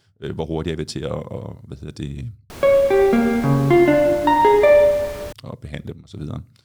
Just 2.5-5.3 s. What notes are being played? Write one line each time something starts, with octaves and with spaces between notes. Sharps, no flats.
C#5
G4
A#3
C#3
F4
D4
A#5
G#4
D5